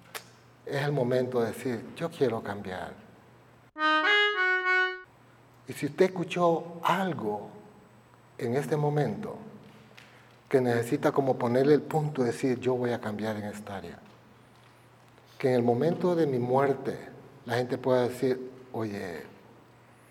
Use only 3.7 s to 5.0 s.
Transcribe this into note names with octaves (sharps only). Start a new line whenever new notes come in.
D#4
F#4
G#4
F#4
F#4